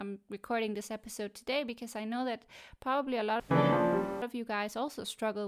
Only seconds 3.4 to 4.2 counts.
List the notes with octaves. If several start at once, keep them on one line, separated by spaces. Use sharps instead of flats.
C#3 E3 F3 A#3 D4 A4
F3
G3